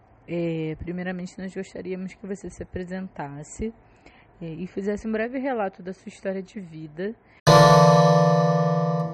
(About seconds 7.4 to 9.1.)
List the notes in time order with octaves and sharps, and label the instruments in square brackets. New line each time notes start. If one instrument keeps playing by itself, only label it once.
[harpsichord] D3 E3 A#3 D4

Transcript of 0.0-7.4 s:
É, primeiramente, nós gostaríamos que você se apresentasse é, e fizesse um breve relato da sua história de vida